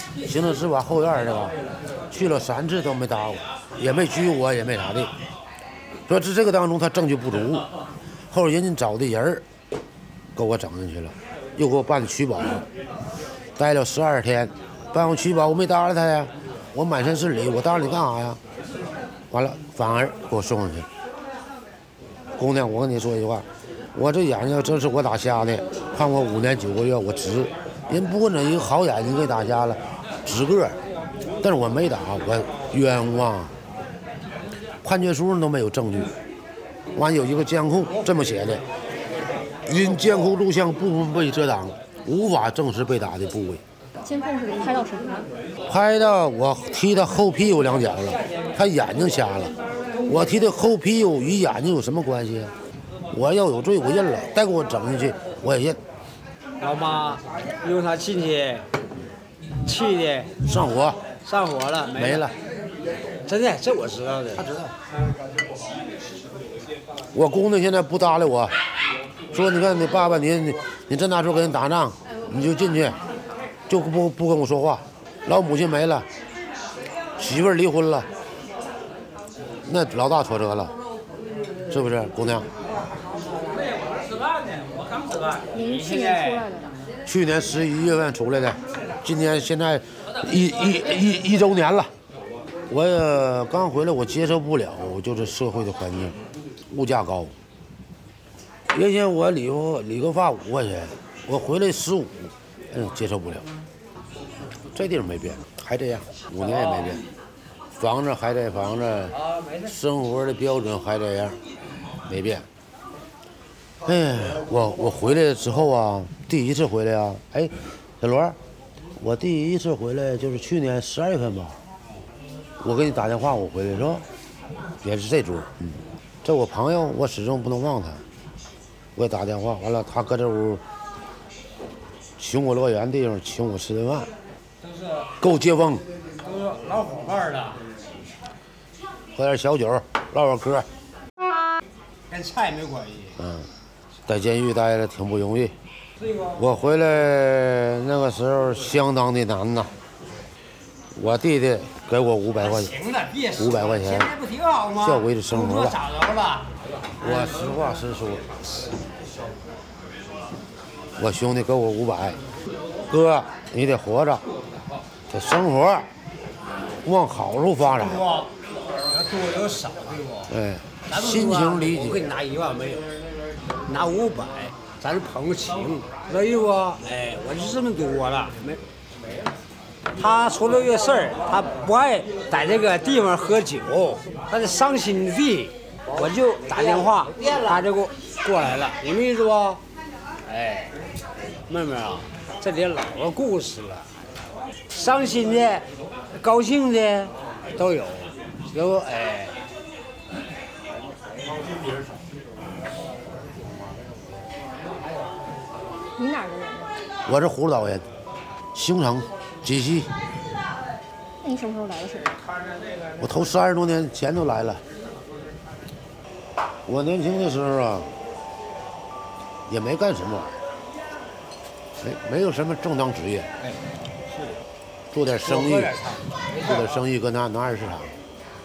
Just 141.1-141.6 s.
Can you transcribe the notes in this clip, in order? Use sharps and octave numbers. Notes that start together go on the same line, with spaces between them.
F#4
E4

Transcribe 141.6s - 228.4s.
跟菜没关系。嗯，在监狱待着挺不容易。我回来那个时候相当的难呐。我弟弟给我五百块钱，五百块钱现在不挺好吗？叫维持生活工作吧。找着了，我实话实说，我兄弟给我五百，哥你得活着，得生活，往好处发展。多多有少对不？哎，心情理解。我给你拿一万没有，拿五百，咱是朋友情，知道意不？哎，我就这么多了，没。他出了个事儿，他不爱在这个地方喝酒，他是伤心地，我就打电话，他就给我过来了，明白意思不？哎，妹妹啊，这里老多故事了，伤心的、高兴的都有，有哎。你哪儿的人啊？我是葫芦岛人，兴城鸡西，那你什么时候来的沈阳？我头三十多年前都来了。我年轻的时候啊，也没干什么玩意儿，没没有什么正当职业，哎，做点生意做点生意搁那南二市场，